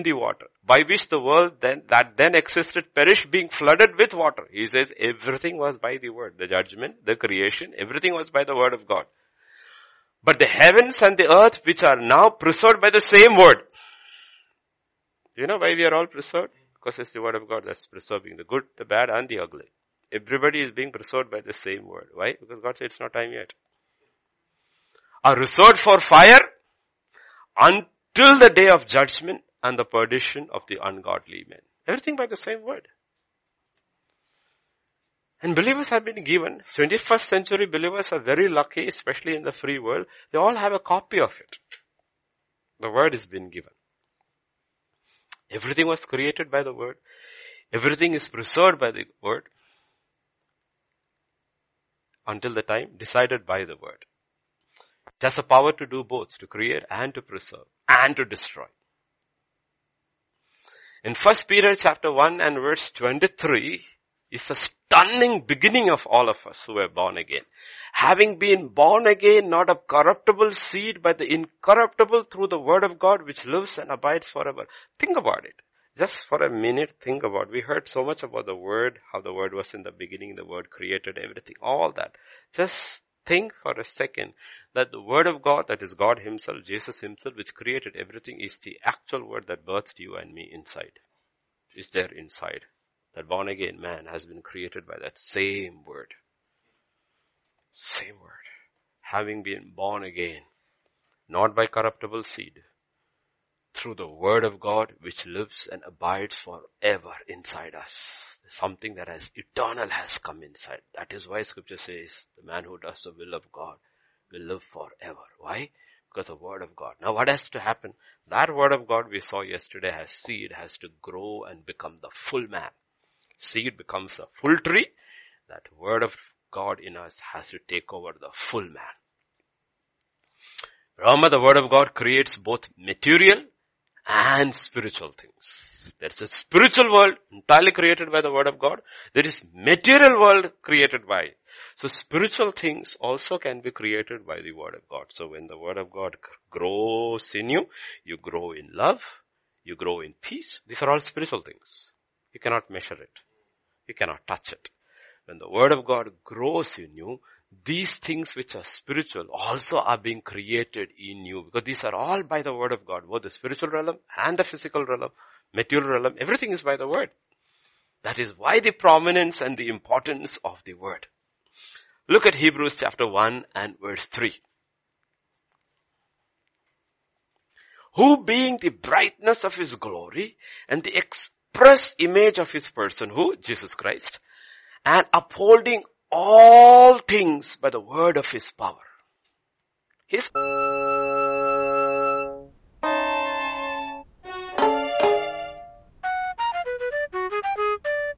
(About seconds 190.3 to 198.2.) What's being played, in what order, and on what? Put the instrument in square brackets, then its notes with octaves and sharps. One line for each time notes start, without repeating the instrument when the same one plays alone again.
[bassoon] C#3 [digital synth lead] E6
[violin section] C#4 A5 [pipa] D#4 [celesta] C#5 E5 B5 [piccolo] C6
[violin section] F#4
[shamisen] C#4 A4 [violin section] D5 F5
[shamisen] D#3 G#4
[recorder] F#5
A#5
F5
B4
B4
D5
F#4
G#4
G5
G#4
D5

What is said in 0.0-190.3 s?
the water, by which the world then, that then existed perished being flooded with water. He says everything was by the word, the judgment, the creation, everything was by the word of God. But the heavens and the earth which are now preserved by the same word. Do you know why we are all preserved? Because it's the word of God that's preserving the good, the bad and the ugly. Everybody is being preserved by the same word. Why? Because God said it's not time yet are reserved for fire until the day of judgment and the perdition of the ungodly men. Everything by the same word. And believers have been given, 21st century believers are very lucky, especially in the free world. They all have a copy of it. The word has been given. Everything was created by the word. Everything is preserved by the word. Until the time decided by the word. It has the power to do both, to create and to preserve and to destroy. In 1 Peter chapter 1 and verse 23 is the stunning beginning of all of us who are born again. Having been born again, not of corruptible seed, but the incorruptible through the word of God which lives and abides forever. Think about it. Just for a minute, think about, we heard so much about the word, how the word was in the beginning, the word created everything, all that. Just think for a second that the word of God, that is God himself, Jesus himself, which created everything, is the actual word that birthed you and me inside. Is there inside. That born again man has been created by that same word. Same word. Having been born again, not by corruptible seed, through the word of God which lives and abides forever inside us. Something that has eternal has come inside. That is why scripture says the man who does the will of God will live forever. Why? Because the word of God. Now what has to happen? That word of God we saw yesterday has seed, has to grow and become the full man. Seed becomes a full tree. That word of God in us has to take over the full man. Remember the word of God creates both material and spiritual things. There's a spiritual world entirely created by the word of God. There is material world created by so spiritual things also can be created by the word of God. So when the word of God grows in you, you grow in love, you grow in peace. These are all spiritual things. You cannot measure it. You cannot touch it. When the word of God grows in you, these things which are spiritual also are being created in you because these are all by the word of God, both the spiritual realm and the physical realm, material realm, everything is by the word. That is why the prominence and the importance of the word. Look at Hebrews chapter 1 and verse 3. Who being the brightness of his glory and the express image of his person, who? Jesus Christ, and upholding all things by the word of his power. He's